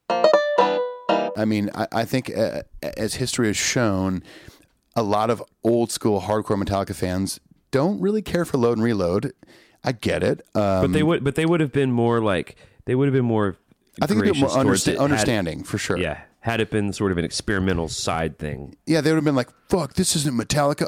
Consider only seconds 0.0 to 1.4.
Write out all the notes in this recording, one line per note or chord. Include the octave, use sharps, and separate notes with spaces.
F3 A#3
D#5
D5
E3 G3 B3 D4 B4
E3 G3 A#3 D#4